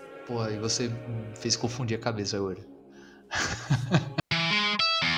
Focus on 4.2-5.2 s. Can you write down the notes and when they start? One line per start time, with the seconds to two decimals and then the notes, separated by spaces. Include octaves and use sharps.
4.32 E3
4.51 G#3
4.80 E5
5.02 E2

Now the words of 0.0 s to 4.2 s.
Pô, aí você fez confundir a cabeça agora.